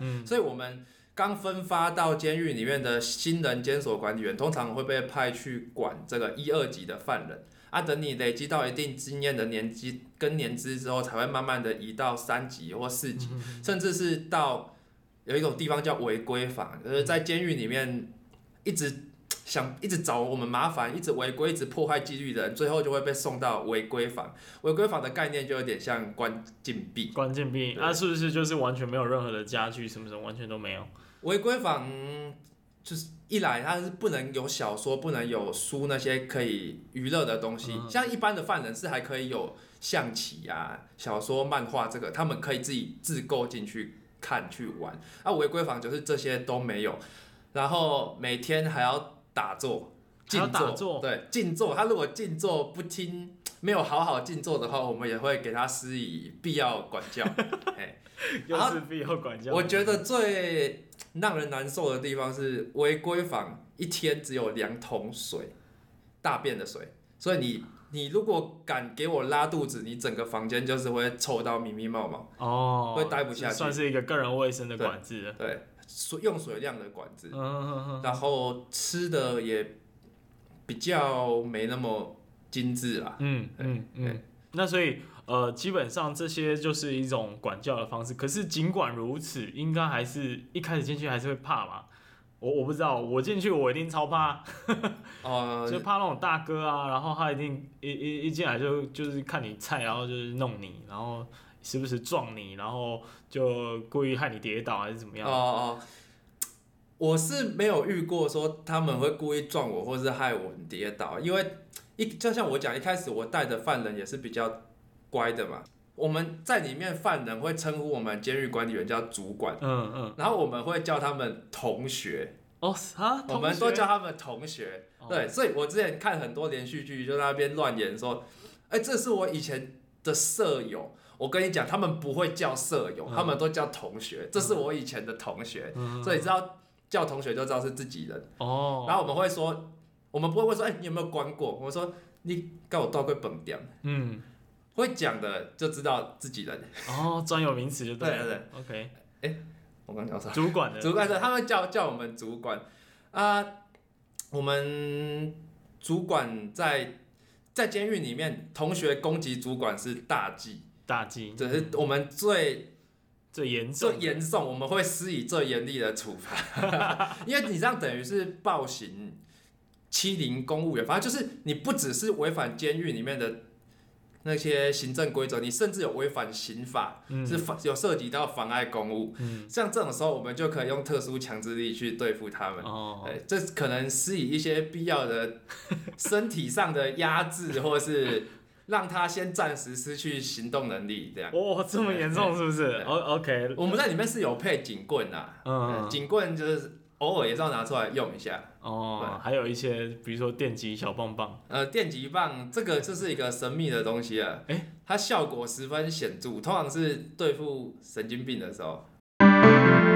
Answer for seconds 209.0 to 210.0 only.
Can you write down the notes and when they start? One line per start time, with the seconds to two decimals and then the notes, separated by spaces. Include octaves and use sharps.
209.20 G3 D4
209.42 C3 A3
209.65 F3